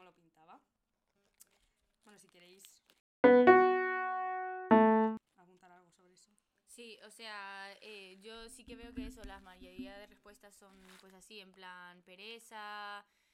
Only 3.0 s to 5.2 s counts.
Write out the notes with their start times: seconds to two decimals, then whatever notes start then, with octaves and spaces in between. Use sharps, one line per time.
3.24 B3
3.47 F#4
4.71 A3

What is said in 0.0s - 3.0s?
lo pintaba. Bueno, si queréis